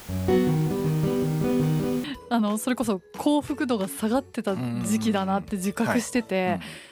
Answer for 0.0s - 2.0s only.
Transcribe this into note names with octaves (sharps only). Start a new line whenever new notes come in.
F#2
F#3 B3 F#4
D#3
G3 B3
D#3
G3 B3
D#3
G3 B3
D#3
G3 B3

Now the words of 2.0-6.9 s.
うん、あのそれこそ幸福度が下がってた時期だなって自覚してて、